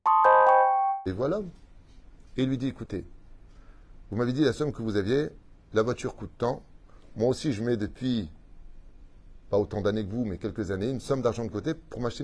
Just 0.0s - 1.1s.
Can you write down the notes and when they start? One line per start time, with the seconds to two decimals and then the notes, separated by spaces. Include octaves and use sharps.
0.06 A5 C6 C#6 D#6
0.24 C5 D#5 G#5 B5 G6
0.47 G5 C#6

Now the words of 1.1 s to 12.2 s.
Il voit l'homme. Et il lui dit, écoutez, vous m'avez dit la somme que vous aviez, la voiture coûte tant. Moi aussi, je mets depuis, pas autant d'années que vous, mais quelques années, une somme d'argent de côté pour m'acheter